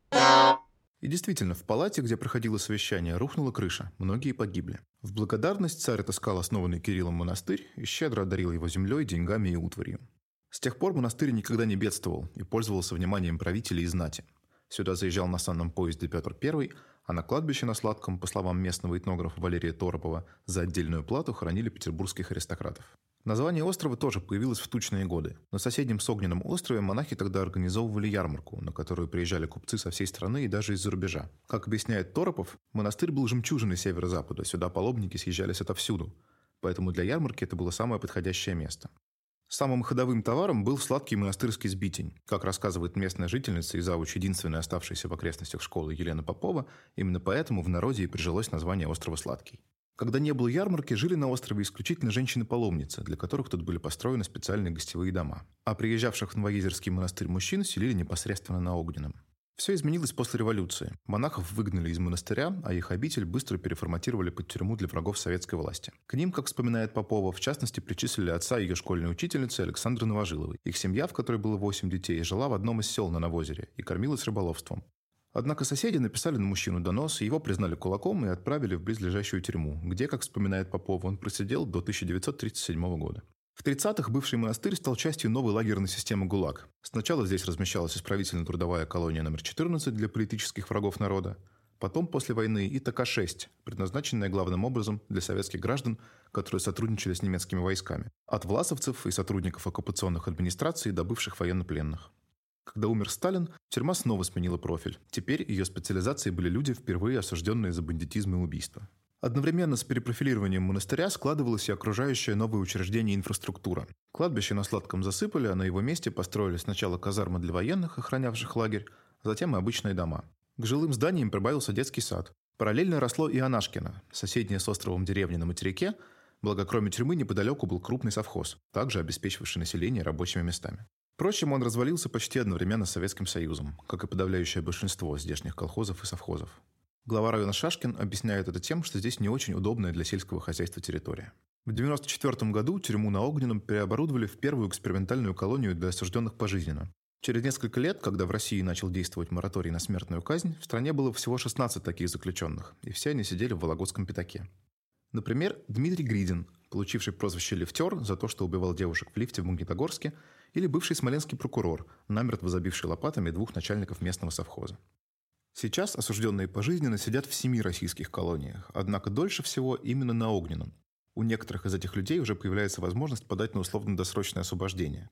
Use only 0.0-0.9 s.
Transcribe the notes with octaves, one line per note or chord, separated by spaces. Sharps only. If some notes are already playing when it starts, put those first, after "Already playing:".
C3 B3 C#4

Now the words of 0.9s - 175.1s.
И действительно, в палате, где проходило совещание, рухнула крыша, многие погибли. В благодарность царь отыскал основанный Кириллом монастырь и щедро одарил его землей, деньгами и утварью. С тех пор монастырь никогда не бедствовал и пользовался вниманием правителей и знати. Сюда заезжал на санном поезде Петр I, а на кладбище на Сладком, по словам местного этнографа Валерия Торопова, за отдельную плату хоронили петербургских аристократов. Название острова тоже появилось в тучные годы. На соседнем с Огненном острове монахи тогда организовывали ярмарку, на которую приезжали купцы со всей страны и даже из-за рубежа. Как объясняет Торопов, монастырь был жемчужиной северо-запада, сюда паломники съезжались отовсюду. Поэтому для ярмарки это было самое подходящее место. Самым ходовым товаром был сладкий монастырский сбитень. Как рассказывает местная жительница и завуч единственная оставшаяся в окрестностях школы Елена Попова, именно поэтому в народе и прижилось название острова Сладкий. Когда не было ярмарки, жили на острове исключительно женщины-паломницы, для которых тут были построены специальные гостевые дома. А приезжавших в Новоезерский монастырь мужчин селили непосредственно на Огненном. Все изменилось после революции. Монахов выгнали из монастыря, а их обитель быстро переформатировали под тюрьму для врагов советской власти. К ним, как вспоминает Попова, в частности, причислили отца ее школьной учительницы Александры Новожиловой. Их семья, в которой было 8 детей, жила в одном из сел на Новозере и кормилась рыболовством. Однако соседи написали на мужчину донос, его признали кулаком и отправили в близлежащую тюрьму, где, как вспоминает Попов, он просидел до 1937 года. В 30-х бывший монастырь стал частью новой лагерной системы ГУЛАГ. Сначала здесь размещалась исправительно-трудовая колония номер 14 для политических врагов народа, потом после войны и ТК-6, предназначенная главным образом для советских граждан, которые сотрудничали с немецкими войсками, от власовцев и сотрудников оккупационных администраций до бывших военнопленных. Когда умер Сталин, тюрьма снова сменила профиль. Теперь ее специализацией были люди, впервые осужденные за бандитизм и убийство. Одновременно с перепрофилированием монастыря складывалась и окружающая новое учреждение инфраструктура. Кладбище на Сладком засыпали, а на его месте построили сначала казармы для военных, охранявших лагерь, затем и обычные дома. К жилым зданиям прибавился детский сад. Параллельно росло и Анашкино, соседняя с островом деревня на материке, Благо, кроме тюрьмы, неподалеку был крупный совхоз, также обеспечивавший население рабочими местами. Впрочем, он развалился почти одновременно с Советским Союзом, как и подавляющее большинство здешних колхозов и совхозов. Глава района Шашкин объясняет это тем, что здесь не очень удобная для сельского хозяйства территория. В 1994 году тюрьму на Огненном переоборудовали в первую экспериментальную колонию для осужденных пожизненно. Через несколько лет, когда в России начал действовать мораторий на смертную казнь, в стране было всего 16 таких заключенных, и все они сидели в Вологодском пятаке. Например, Дмитрий Гридин, получивший прозвище «Лифтер» за то, что убивал девушек в лифте в Магнитогорске, или бывший смоленский прокурор, намертво забивший лопатами двух начальников местного совхоза. Сейчас осужденные пожизненно сидят в семи российских колониях, однако дольше всего именно на Огненном. У некоторых из этих людей уже появляется возможность подать на условно-досрочное освобождение.